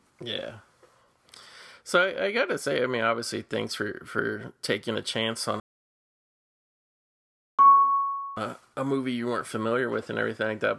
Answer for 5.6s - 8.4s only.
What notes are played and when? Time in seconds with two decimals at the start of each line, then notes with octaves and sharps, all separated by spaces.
7.59 C#6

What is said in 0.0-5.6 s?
Yeah. So I, I gotta say, I mean, obviously, thanks for for taking a chance on